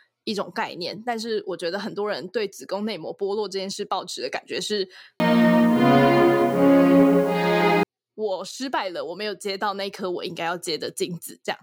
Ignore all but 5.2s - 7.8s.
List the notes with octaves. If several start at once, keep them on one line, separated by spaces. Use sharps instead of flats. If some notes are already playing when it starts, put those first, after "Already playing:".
Already playing: F3 A#3 D#4
C#3 G#3 B3 F4
F3 G#3 C#4
F3 G#3 D#4 G#4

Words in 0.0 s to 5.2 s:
一种概念，但是我觉得很多人对子宫内膜剥落这件事抱持的感觉是，